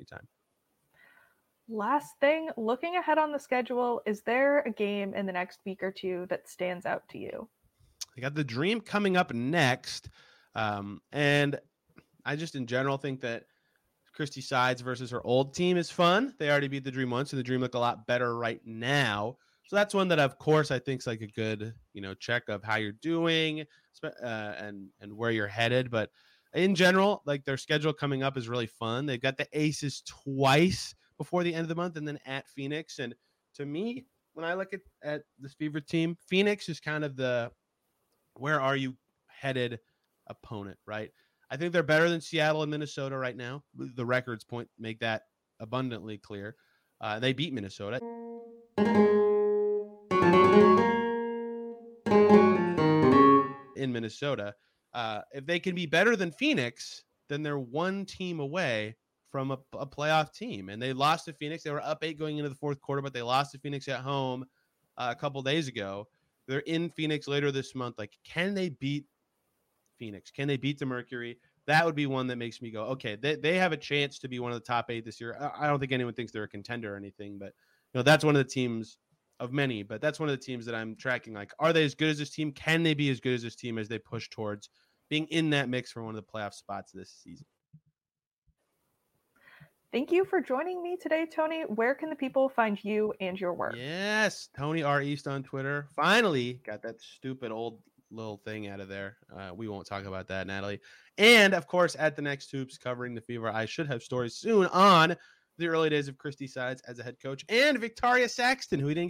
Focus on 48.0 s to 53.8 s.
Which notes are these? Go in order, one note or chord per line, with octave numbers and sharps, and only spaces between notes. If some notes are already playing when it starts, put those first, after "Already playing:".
Already playing: A#3
G#3
A#3
G#3
F#3
F3
F#3
F#3
G#3
F#3
A#3
A#3
G#3
G#3
F#3
F3
D#3
C3
C#3